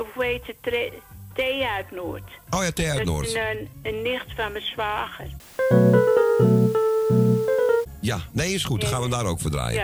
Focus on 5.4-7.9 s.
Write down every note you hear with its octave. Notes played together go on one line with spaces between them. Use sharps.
C5
B2 F#3 A3 B4 C#5
A4 B4
A4
G#4 A#4
B2 F#3 A3 A4
A4
B2 F#3 A3
C5
B4
A#4